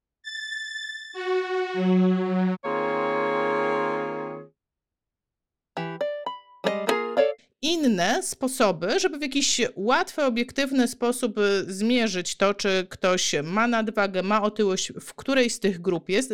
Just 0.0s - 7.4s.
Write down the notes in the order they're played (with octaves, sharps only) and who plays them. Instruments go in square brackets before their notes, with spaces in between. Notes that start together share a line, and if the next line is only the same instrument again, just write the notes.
[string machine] A6
F#4
F#3
[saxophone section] D#3 A#3 C4 F4 G#4 C#5
[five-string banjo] E3 G4
D5
B5
G3 G#3 C5 D#5
A#3 B3 F4 G#4 A#4
A4 C#5 D5 F5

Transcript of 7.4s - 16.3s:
inne sposoby, żeby w jakiś łatwy, obiektywny sposób y, zmierzyć to, czy ktoś ma nadwagę, ma otyłość, w której z tych grup jest.